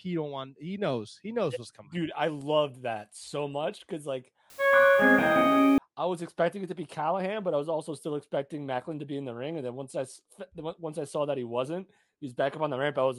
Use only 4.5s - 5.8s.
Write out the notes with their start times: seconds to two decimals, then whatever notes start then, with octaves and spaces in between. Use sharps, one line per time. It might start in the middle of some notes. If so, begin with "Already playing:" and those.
4.59 C#5
4.73 C6 D6 F#6
4.99 G#3 C4 G#4
5.18 E3 A#3 D#5 G5
5.36 C#4 G4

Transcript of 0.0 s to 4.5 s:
He don't want. He knows. He knows what's coming. dude i loved that so much because like